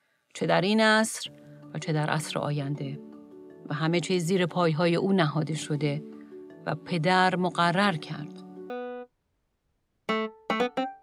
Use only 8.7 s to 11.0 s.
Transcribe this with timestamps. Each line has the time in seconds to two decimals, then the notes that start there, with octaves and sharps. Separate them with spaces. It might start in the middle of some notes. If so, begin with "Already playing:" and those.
Already playing: B3
10.09 A3
10.50 A3
10.60 B3
10.77 C4